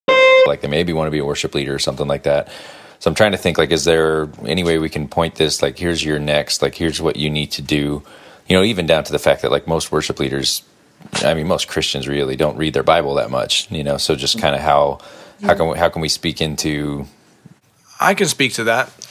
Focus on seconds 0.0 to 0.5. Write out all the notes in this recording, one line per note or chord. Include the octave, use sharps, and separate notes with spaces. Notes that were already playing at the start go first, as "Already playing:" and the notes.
C5